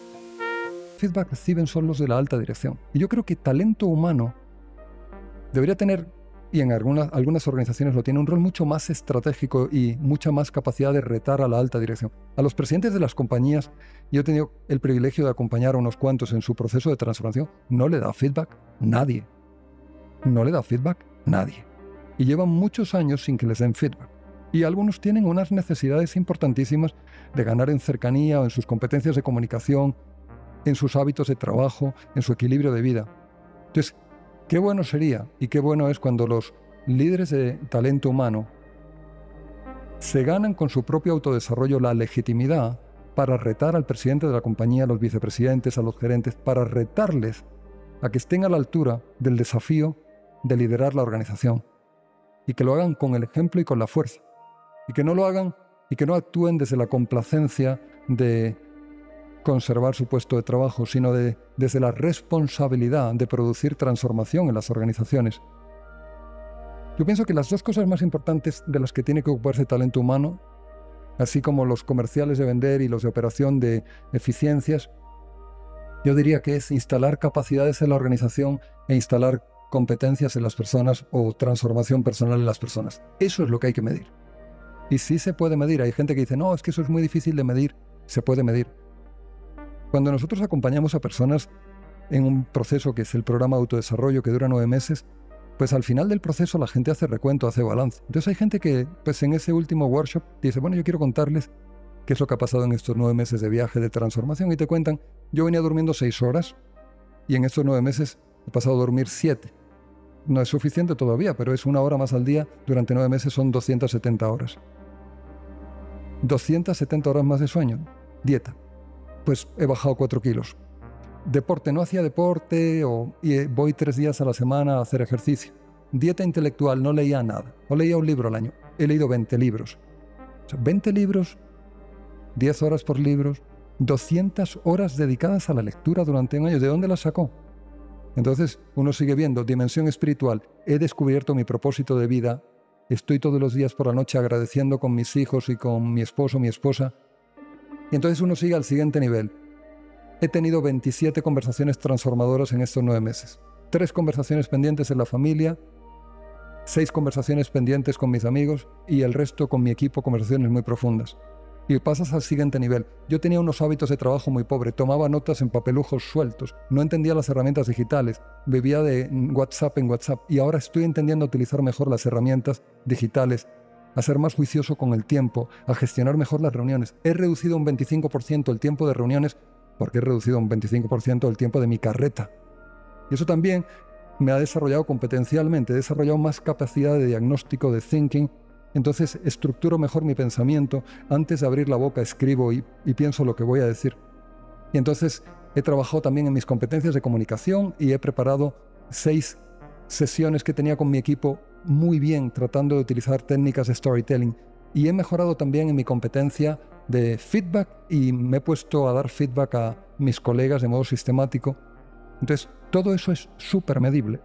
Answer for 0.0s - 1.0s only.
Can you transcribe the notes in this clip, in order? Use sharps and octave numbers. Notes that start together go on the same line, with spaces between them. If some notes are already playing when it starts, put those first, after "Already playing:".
Already playing: F3 A#3
F4
F3 A#4
F3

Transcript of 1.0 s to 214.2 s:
feedback reciben son los de la alta dirección. Y yo creo que talento humano debería tener, y en algunas, algunas organizaciones lo tiene, un rol mucho más estratégico y mucha más capacidad de retar a la alta dirección. A los presidentes de las compañías, yo he tenido el privilegio de acompañar a unos cuantos en su proceso de transformación, no le da feedback nadie. No le da feedback nadie. Y llevan muchos años sin que les den feedback y algunos tienen unas necesidades importantísimas de ganar en cercanía o en sus competencias de comunicación, en sus hábitos de trabajo, en su equilibrio de vida. Entonces, qué bueno sería y qué bueno es cuando los líderes de talento humano se ganan con su propio autodesarrollo la legitimidad para retar al presidente de la compañía, a los vicepresidentes, a los gerentes, para retarles a que estén a la altura del desafío de liderar la organización y que lo hagan con el ejemplo y con la fuerza y que no lo hagan y que no actúen desde la complacencia de conservar su puesto de trabajo, sino de, desde la responsabilidad de producir transformación en las organizaciones. Yo pienso que las dos cosas más importantes de las que tiene que ocuparse talento humano, así como los comerciales de vender y los de operación de eficiencias, yo diría que es instalar capacidades en la organización e instalar competencias en las personas o transformación personal en las personas. Eso es lo que hay que medir. Y sí se puede medir. Hay gente que dice, no, es que eso es muy difícil de medir. Se puede medir. Cuando nosotros acompañamos a personas en un proceso que es el programa de autodesarrollo que dura nueve meses, pues al final del proceso la gente hace recuento, hace balance. Entonces hay gente que pues en ese último workshop dice, bueno, yo quiero contarles qué es lo que ha pasado en estos nueve meses de viaje, de transformación, y te cuentan, yo venía durmiendo seis horas y en estos nueve meses he pasado a dormir siete. No es suficiente todavía, pero es una hora más al día, durante nueve meses son 270 horas. 270 horas más de sueño. Dieta. Pues he bajado 4 kilos. Deporte, no hacía deporte o y voy tres días a la semana a hacer ejercicio. Dieta intelectual, no leía nada. O leía un libro al año. He leído 20 libros. 20 libros, 10 horas por libros, 200 horas dedicadas a la lectura durante un año. ¿De dónde las sacó? Entonces uno sigue viendo dimensión espiritual. He descubierto mi propósito de vida Estoy todos los días por la noche agradeciendo con mis hijos y con mi esposo, mi esposa. Y entonces uno sigue al siguiente nivel. He tenido 27 conversaciones transformadoras en estos nueve meses. Tres conversaciones pendientes en la familia, seis conversaciones pendientes con mis amigos y el resto con mi equipo conversaciones muy profundas y pasas al siguiente nivel. Yo tenía unos hábitos de trabajo muy pobres, tomaba notas en papelujos sueltos, no entendía las herramientas digitales, vivía de WhatsApp en WhatsApp y ahora estoy entendiendo utilizar mejor las herramientas digitales, a ser más juicioso con el tiempo, a gestionar mejor las reuniones. He reducido un 25% el tiempo de reuniones porque he reducido un 25% el tiempo de mi carreta. Y eso también me ha desarrollado competencialmente, he desarrollado más capacidad de diagnóstico, de thinking, entonces estructuro mejor mi pensamiento, antes de abrir la boca escribo y, pienso lo que voy a decir. Y entonces he trabajado también en mis competencias de comunicación y he preparado seis sesiones que tenía con mi equipo muy bien tratando de utilizar técnicas de storytelling. Y he mejorado también en mi competencia de feedback y me he puesto a dar feedback a mis colegas de modo sistemático. Entonces, todo eso es súper medible.